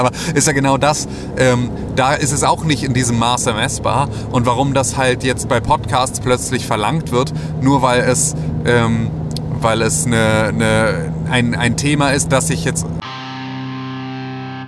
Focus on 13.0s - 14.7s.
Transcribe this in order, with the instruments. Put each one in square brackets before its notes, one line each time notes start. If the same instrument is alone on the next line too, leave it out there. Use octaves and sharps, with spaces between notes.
[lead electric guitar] G2 C3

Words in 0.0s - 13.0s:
Aber ist ja genau das. Ähm, da ist es auch nicht in diesem Maße messbar. Und warum das halt jetzt bei Podcasts plötzlich verlangt wird, nur weil es, ähm, weil es eine, eine, ein, ein Thema ist, das sich jetzt